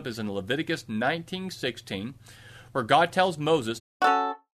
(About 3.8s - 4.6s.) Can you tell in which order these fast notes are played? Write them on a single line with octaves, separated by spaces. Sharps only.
F#4 A4 C#4